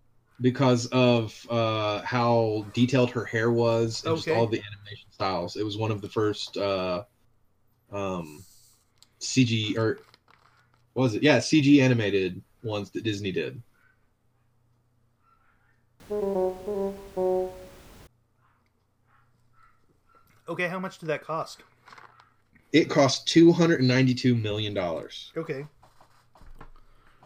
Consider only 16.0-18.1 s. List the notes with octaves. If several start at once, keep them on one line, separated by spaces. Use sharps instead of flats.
G#3
G3
F#3
G#3
G3
F#3